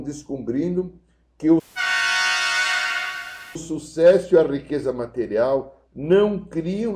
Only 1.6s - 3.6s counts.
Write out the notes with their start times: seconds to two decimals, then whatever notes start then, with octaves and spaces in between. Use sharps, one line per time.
1.78 B3 D#4 F#4 F5 F#5